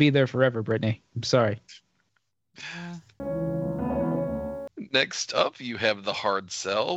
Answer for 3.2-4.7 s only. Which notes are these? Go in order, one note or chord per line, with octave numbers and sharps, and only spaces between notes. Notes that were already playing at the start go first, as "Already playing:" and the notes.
Already playing: C#2 C#4
E3
C#3
C#2
D2 B3
C#4
E3
B3
C#3 C#4
D2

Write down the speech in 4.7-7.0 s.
Next up, you have the hard sell,